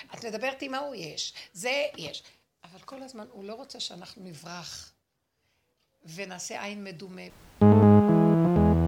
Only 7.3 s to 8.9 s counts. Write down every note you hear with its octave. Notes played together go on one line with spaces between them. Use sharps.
G#2 G#3
A3
G#3
E3
F3
E2 G#3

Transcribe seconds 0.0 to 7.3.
את מדברת עם ההוא יש, זה יש. אבל כל הזמן, הוא לא רוצה שאנחנו נברח ונעשה עין מדומה.